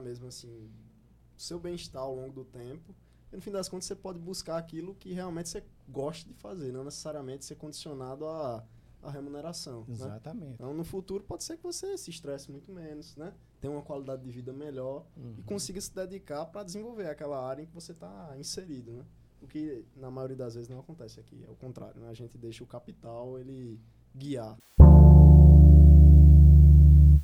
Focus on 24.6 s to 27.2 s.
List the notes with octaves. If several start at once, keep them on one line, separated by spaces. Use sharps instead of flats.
D2 D3 F3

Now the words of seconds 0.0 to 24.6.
mesmo, assim, seu bem-estar ao longo do tempo, e no fim das contas você pode buscar aquilo que realmente você gosta de fazer, não necessariamente ser condicionado à, à remuneração. Né? Exatamente. Né? Então no futuro pode ser que você se estresse muito menos, né? Tenha uma qualidade de vida melhor uhum. e consiga se dedicar para desenvolver aquela área em que você está inserido, né? O que na maioria das vezes não acontece aqui, é o contrário, né? A gente deixa o capital ele guiar.